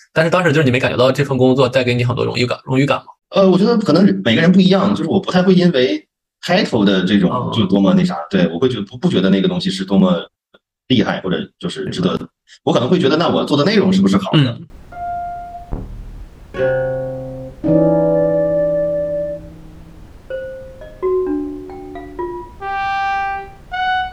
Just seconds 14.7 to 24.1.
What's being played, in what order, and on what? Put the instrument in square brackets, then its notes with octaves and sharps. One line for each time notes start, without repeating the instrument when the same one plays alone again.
[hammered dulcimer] F5
[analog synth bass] D#1
[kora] C3 F#4 C#5
[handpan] E3 C#4 D#4 [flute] D5
[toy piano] C5
D#5
F#4
D4
G5
F5
F4
[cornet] G4
F#5